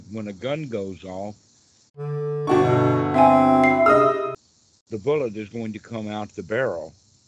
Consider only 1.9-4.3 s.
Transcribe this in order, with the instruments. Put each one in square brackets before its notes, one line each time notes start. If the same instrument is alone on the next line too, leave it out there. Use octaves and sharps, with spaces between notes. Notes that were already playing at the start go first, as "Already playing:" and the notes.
[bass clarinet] D3
[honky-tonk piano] G1 F#4 C#6 [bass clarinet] D4 [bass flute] D#4
[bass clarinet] B2 [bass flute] A4
[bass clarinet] C4 [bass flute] E4 [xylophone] E5 G#5
[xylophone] C7
[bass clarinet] C3 [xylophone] G#4 [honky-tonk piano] D#5 D#6 E6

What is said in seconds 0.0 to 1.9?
when a gun goes off,